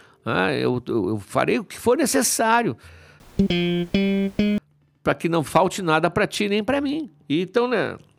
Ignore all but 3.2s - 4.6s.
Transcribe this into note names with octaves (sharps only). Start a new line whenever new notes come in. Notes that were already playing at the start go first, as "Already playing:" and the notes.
G3
F3
G3
G#3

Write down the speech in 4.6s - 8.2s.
para que não falte nada para ti nem para mim. E então, né,